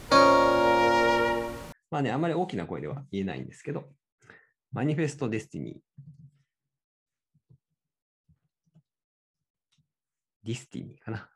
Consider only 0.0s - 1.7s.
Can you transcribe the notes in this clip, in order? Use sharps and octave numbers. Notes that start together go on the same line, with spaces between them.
A#2 C#4 A#4 C5 D#5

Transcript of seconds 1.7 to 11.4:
まあね、あまり大きな声では言えないんですけど、マニフェスト・デスティニー。ディスティニーかな。